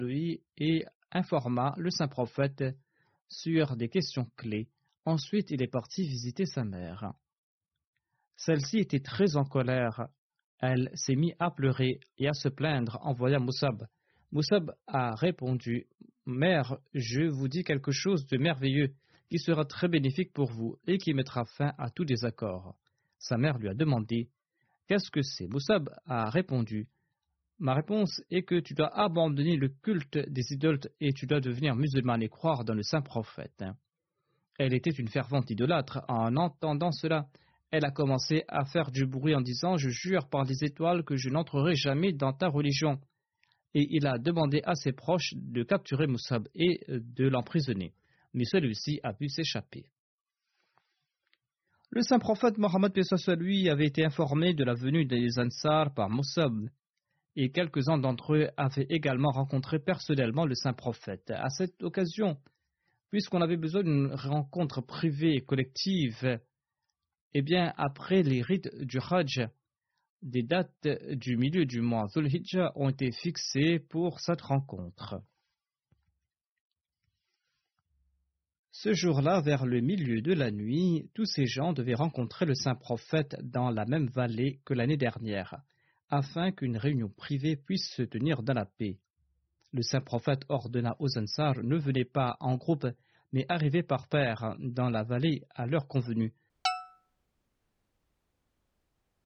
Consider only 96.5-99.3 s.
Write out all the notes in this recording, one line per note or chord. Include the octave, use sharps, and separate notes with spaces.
F#5 E6 E7